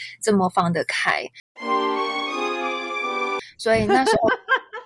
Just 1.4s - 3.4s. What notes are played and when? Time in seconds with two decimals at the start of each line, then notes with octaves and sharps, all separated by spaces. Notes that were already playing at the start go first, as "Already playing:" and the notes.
1.61 A#3 D4 G4 C6
1.96 C#6
2.31 C4 F4 G#4 D#6
2.65 D6
3.00 B3 D4 G4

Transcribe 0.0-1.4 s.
这么放得开，